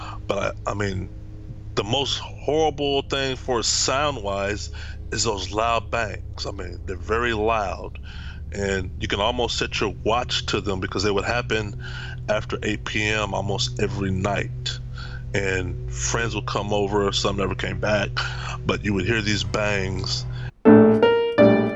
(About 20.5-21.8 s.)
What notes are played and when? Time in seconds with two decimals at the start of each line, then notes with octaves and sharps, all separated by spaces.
20.65 A#1 A2 A3 D4 A4
21.03 A#4
21.38 A#1 A2 G3 D5